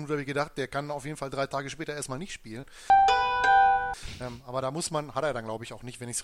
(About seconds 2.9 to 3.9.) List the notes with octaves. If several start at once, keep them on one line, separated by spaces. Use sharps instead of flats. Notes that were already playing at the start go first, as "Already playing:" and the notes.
Already playing: G5
B4
G5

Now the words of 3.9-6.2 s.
Ähm, aber da muss man, hat er dann glaube ich auch nicht, wenn ich es